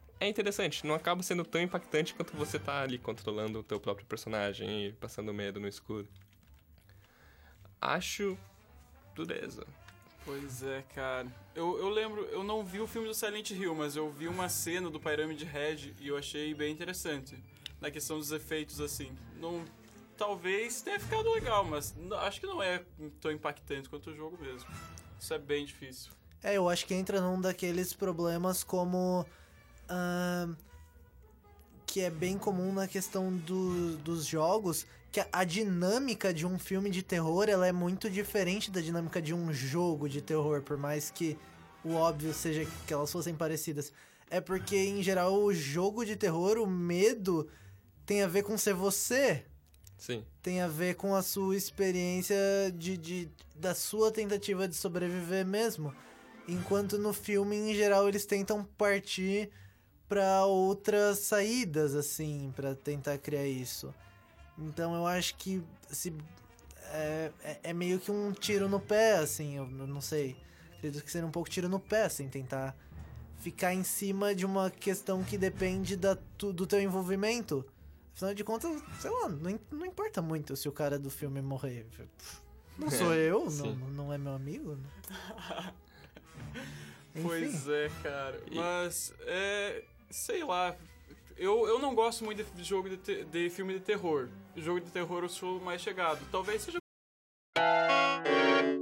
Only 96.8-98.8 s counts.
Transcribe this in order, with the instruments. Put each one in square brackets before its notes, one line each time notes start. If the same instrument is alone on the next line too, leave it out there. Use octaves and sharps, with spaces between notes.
[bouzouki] E3 [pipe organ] F5 [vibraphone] A5
[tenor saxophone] C#4 [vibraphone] F#5
[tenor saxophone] D3 [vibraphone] C#4 F#4 A4 [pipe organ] A#4 C#5 G5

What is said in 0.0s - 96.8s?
é interessante, não acaba sendo tão impactante quanto você tá ali controlando o teu próprio personagem e passando medo no escuro. Acho dureza. Pois é, cara. Eu, eu lembro, eu não vi o filme do Silent Hill, mas eu vi uma cena do Pyramid Head e eu achei bem interessante. Na questão dos efeitos, assim. Não, talvez tenha ficado legal, mas acho que não é tão impactante quanto o jogo mesmo. Isso é bem difícil. É, eu acho que entra num daqueles problemas como. ahn, que é bem comum na questão do- dos jogos, que a, a dinâmica de um filme de terror ela é muito diferente da dinâmica de um jogo de terror, por mais que o óbvio seja que elas fossem parecidas. É porque, em geral, o jogo de terror, o medo, tem a ver com ser você, Sim. tem a ver com a sua experiência de, de- da sua tentativa de sobreviver mesmo. Enquanto no filme, em geral, eles tentam partir pra outras saídas, assim, pra tentar criar isso. Então eu acho que se, é, é, é meio que um tiro no pé, assim, eu n- não sei. Acredito que seria um pouco tiro no pé, assim, tentar ficar em cima de uma questão que depende da, tu- do teu envolvimento. Afinal de contas, sei lá, não, não importa muito se o cara do filme morrer. Não sou eu, não, sim. não é meu amigo. Enfim. Pois é, cara. Mas, é. Sei lá. Eu, eu não gosto muito de jogo de, te- de filme de terror. Jogo de terror eu sou mais chegado. Talvez seja